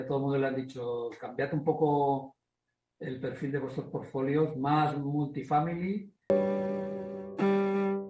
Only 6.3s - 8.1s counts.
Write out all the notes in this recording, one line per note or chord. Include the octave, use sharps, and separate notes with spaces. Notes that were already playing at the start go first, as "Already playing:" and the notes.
Already playing: G3 G4 B4 C#5
G3